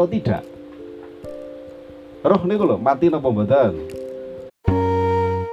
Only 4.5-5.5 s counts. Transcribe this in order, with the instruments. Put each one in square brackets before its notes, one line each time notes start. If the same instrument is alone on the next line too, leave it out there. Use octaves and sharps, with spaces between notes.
[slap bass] F#2 C#4 [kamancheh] A#4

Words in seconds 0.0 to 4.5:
tidak? Roh niku lho mati napa mboten